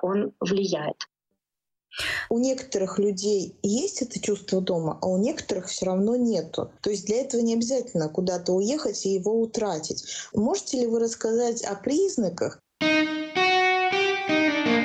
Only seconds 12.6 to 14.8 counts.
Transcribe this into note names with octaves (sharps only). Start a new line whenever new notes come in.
D#4
F#4
G4
D#4
D4
A#3